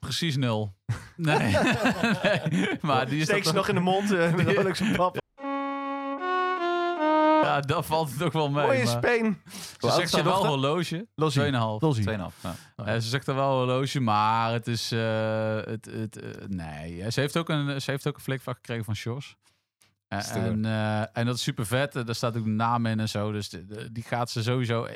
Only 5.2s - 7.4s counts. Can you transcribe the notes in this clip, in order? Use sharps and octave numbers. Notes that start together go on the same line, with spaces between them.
C#4
F#4
F4
D#4